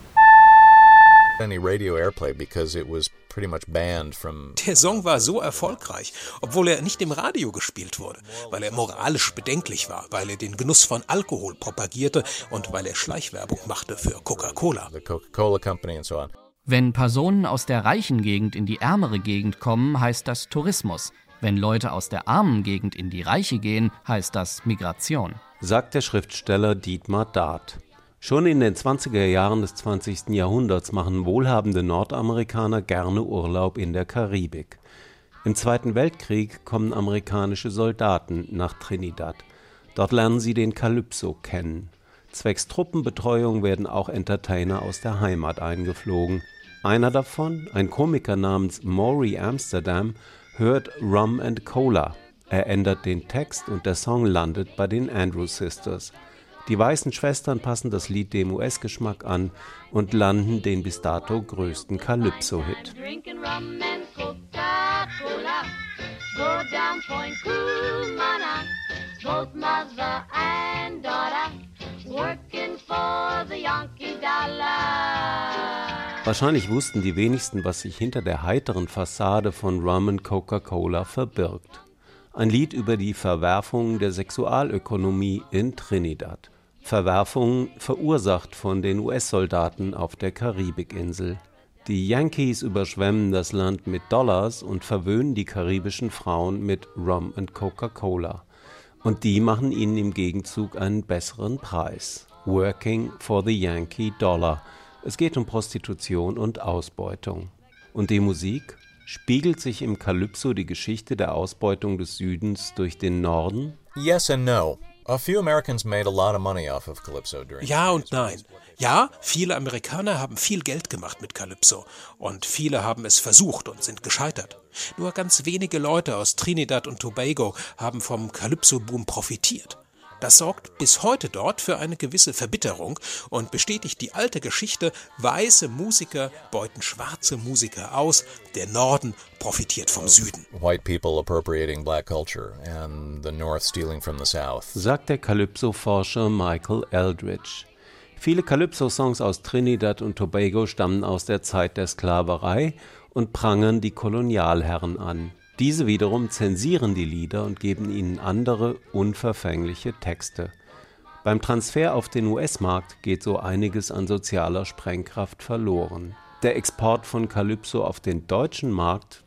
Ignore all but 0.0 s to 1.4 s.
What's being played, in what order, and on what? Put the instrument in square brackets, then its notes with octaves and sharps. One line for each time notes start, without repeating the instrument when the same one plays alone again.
[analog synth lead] A5